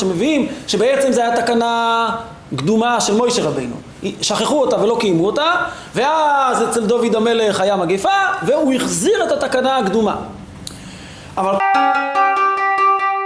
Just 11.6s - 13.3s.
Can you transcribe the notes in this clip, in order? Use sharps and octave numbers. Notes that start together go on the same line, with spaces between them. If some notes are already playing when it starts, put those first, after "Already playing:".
Already playing: G4 A#5
C#4
C#4
G4
G4
G4
G4
G4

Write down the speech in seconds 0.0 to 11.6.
שמביאים, שבעצם זה היה תקנה קדומה של מוישה רבינו. שכחו אותה ולא קיימו אותה, ואז אצל דוד המלך היה מגפה, והוא החזיר את התקנה הקדומה. אבל